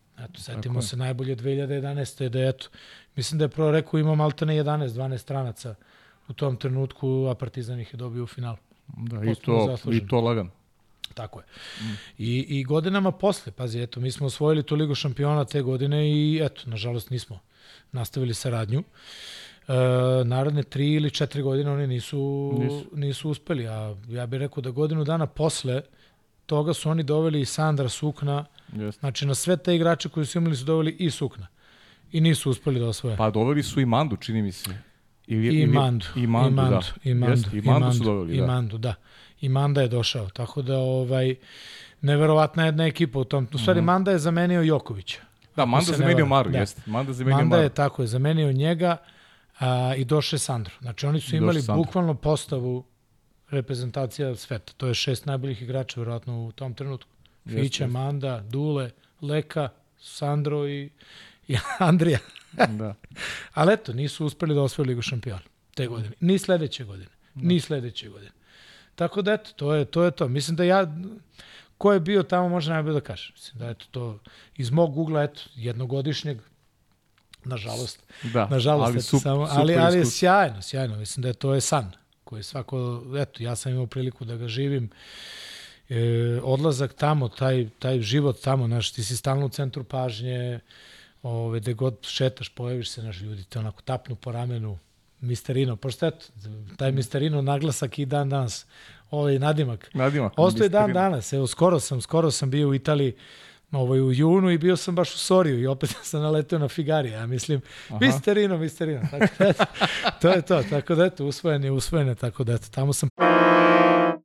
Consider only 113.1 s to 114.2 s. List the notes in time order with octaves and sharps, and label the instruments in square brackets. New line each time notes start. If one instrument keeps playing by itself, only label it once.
[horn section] E3 F3 A#3 D#4 E4